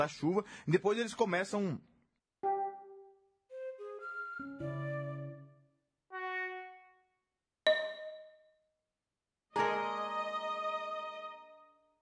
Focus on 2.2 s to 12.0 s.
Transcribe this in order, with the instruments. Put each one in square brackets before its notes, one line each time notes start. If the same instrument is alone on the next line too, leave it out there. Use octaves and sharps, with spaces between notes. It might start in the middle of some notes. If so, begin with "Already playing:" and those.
[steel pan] G4
[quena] C5
G#4
F6
[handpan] C#4
[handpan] C#3 E4 [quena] D5
[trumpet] F#4
[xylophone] D#5
[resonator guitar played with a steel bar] G#3 A#3 G#4 [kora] D4 A#4 [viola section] D#5 [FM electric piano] A#5